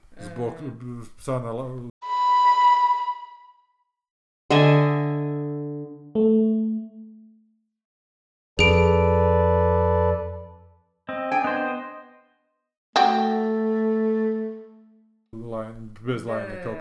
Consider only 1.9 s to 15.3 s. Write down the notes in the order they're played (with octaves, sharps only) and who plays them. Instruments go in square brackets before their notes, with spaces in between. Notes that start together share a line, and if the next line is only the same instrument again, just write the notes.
[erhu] B5
[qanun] D3 D#5 E5 G#5
[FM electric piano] A3
[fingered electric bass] F2 [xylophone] G#4 D7 [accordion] A4 B4 D5
[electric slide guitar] C4 [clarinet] D#5
[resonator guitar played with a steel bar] D4 G5 [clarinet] G#5
[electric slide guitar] B3 C5 [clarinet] D#5
[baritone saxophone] A3 [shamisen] F#4 G4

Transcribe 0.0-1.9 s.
zbog E. b- psa na la-